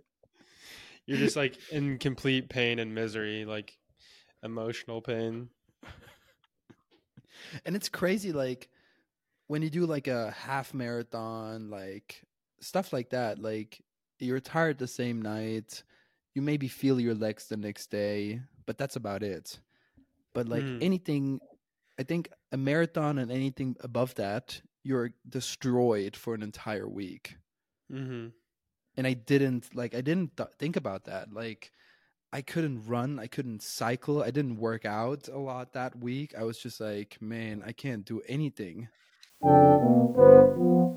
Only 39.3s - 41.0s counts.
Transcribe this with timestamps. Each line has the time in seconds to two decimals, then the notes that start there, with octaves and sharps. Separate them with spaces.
39.44 F2 C#3 D4 A4 G5
39.81 B2 A#3
40.17 G1 B3 B4 C5
40.57 F3 B3